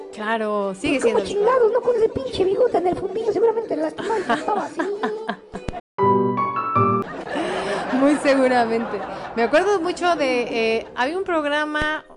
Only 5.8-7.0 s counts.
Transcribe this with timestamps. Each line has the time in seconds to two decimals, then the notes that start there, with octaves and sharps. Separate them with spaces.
5.98 B2 G3 B5
6.37 C#6
6.56 E6
6.75 A#2 G3 D6